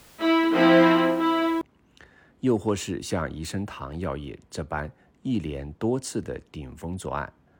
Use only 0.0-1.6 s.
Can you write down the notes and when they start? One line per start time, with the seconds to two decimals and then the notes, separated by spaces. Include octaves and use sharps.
0.20 E4
0.52 F3 C4 E4
1.18 E4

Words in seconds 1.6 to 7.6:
又或是像宜生堂药业这般一连多次的顶风作案、